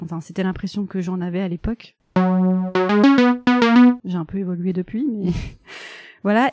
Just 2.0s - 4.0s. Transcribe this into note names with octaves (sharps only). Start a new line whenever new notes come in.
F#3
F#3
G#3
C#4
B3
B3
A#3
B3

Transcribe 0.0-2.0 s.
Enfin, c'était l'impression que j'en avais à l'époque.